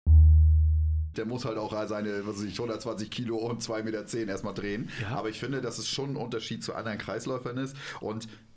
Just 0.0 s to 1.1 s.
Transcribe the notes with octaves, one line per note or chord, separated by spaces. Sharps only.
D#2